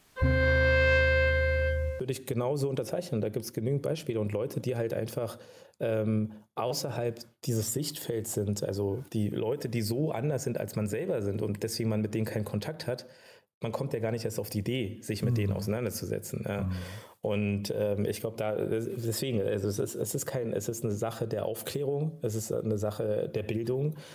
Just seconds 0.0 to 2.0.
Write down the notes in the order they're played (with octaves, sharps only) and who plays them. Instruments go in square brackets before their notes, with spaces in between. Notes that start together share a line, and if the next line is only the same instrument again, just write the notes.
[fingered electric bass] D#2 C3 C4 [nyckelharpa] C5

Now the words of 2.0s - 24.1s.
würde ich genauso unterzeichnen. Da gibt es genügend Beispiele und Leute, die halt einfach ähm, außerhalb dieses Sichtfelds sind. Also die Leute, die so anders sind, als man selber sind und deswegen man mit denen keinen Kontakt hat, man kommt ja gar nicht erst auf die Idee, sich mit mhm. denen auseinanderzusetzen. Ja. Mhm. Und ähm, ich glaube, da deswegen, also es ist, es ist kein, es ist eine Sache der Aufklärung, es ist eine Sache der Bildung